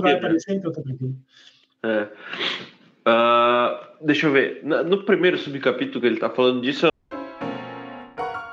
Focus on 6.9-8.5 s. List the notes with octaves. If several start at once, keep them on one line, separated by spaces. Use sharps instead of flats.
C#4 E4 C5
B2 F3 A3 C4 C#4 A#4
G#1 A#4 B4 F#5 A#5 C#6
C#6 F6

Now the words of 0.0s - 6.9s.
vai aparecer, então tá tranquilo. É. Uh, deixa eu ver. No primeiro subcapítulo que ele tá falando disso, eu